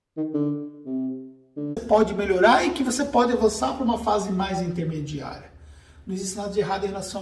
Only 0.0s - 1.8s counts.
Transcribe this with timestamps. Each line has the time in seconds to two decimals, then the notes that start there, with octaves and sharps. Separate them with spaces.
0.17 D#3
0.34 D3
0.86 C3
1.57 D3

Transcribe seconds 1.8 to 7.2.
pode melhorar e que você pode avançar para uma fase mais intermediária. Não existe nada de errado em relação